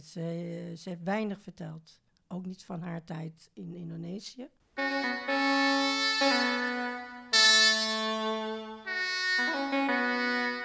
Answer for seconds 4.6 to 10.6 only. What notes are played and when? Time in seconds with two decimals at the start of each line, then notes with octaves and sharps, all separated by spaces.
4.77 C#4 F#4
4.90 C#4
5.03 B3
5.28 C#4 A4
6.21 C#4
6.31 B3
7.33 A3 A4
8.87 F#4
9.38 B3
9.48 E4
9.54 C#4
9.72 C#4
9.89 B3 F#4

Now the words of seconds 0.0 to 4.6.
Ze, ze heeft weinig verteld. Ook niet van haar tijd in Indonesië.